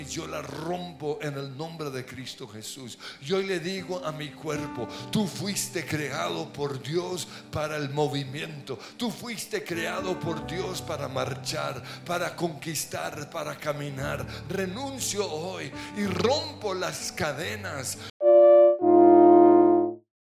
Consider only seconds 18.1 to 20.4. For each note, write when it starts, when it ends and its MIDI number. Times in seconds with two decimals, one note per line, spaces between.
18.22 18.70 65
18.22 18.70 74
18.81 19.90 45
18.81 19.90 63
18.81 19.90 65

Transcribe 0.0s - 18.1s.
yo la rompo en el nombre de Cristo Jesús. Yo le digo a mi cuerpo, tú fuiste creado por Dios para el movimiento. Tú fuiste creado por Dios para marchar, para conquistar, para caminar. Renuncio hoy y rompo las cadenas